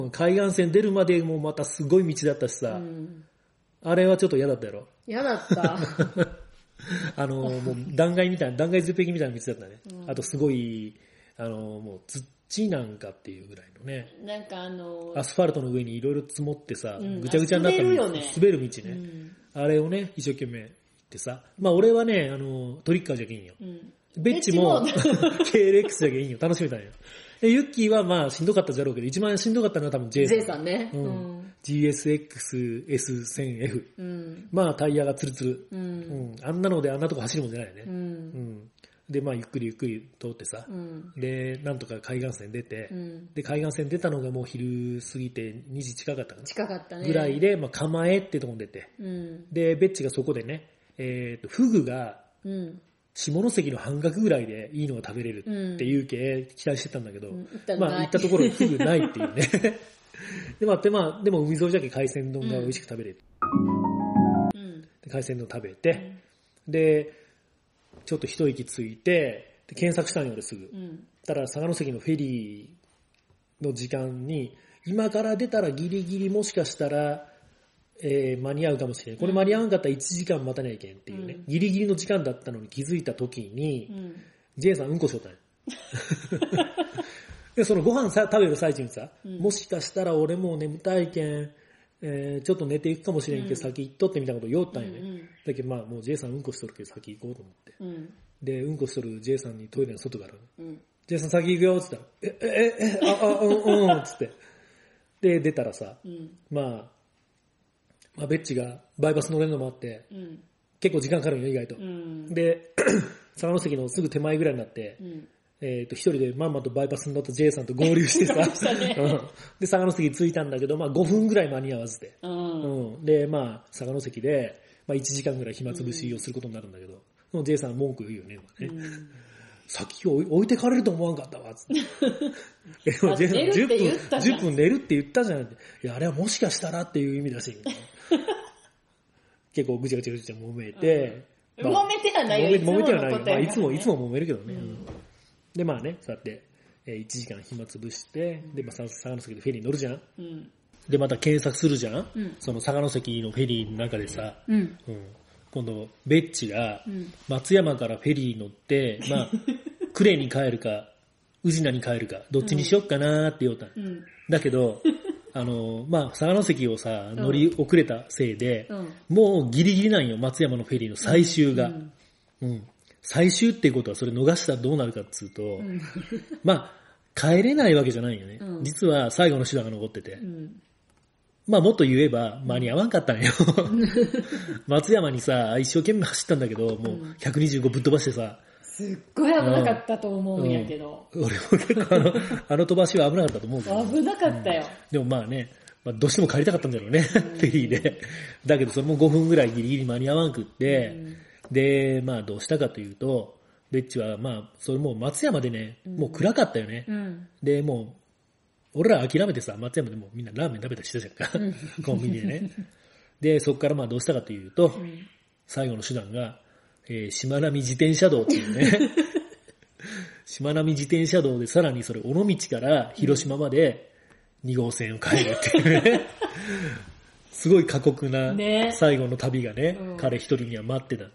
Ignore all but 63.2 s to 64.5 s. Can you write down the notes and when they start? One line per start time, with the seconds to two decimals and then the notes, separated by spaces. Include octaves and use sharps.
63.42 D#6
63.52 G#2 F#3 C#4 C#6
63.68 B5
63.84 A#5
64.00 G#5
64.15 G#2 F#3 C#4 G#5
64.25 F#5
64.34 F5